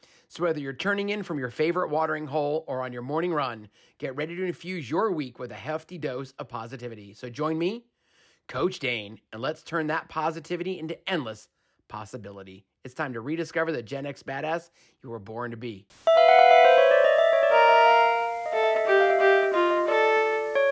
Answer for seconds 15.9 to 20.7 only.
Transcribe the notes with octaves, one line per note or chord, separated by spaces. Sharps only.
E5
B4 F5
F#5
F5
E5
C5
C#5
D5
D#5
E5
C#5
D5
A#4 D#5
E5
F5
D#5
A4 E5
E5
D#5
G4 D#5
F5
E5
G4 D#5
F4 D#5
D#5
A4 D5
C#5